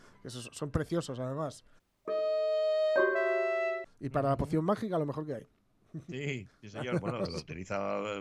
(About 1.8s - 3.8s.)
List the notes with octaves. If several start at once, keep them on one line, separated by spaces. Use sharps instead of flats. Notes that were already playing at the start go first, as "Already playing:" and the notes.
A4 D#5
F#4 G4 C#5
E5